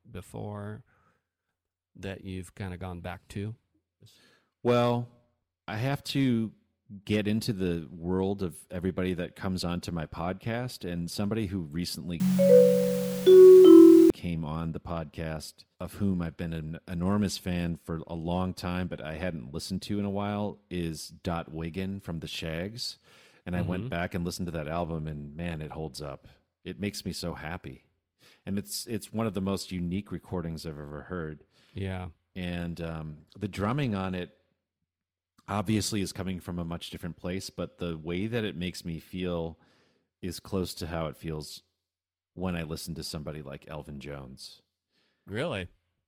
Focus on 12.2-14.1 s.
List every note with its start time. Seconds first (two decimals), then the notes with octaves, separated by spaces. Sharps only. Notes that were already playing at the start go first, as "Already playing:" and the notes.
Already playing: C#3 F#3
12.39 C#5
12.49 B4
13.27 F#4
13.65 E4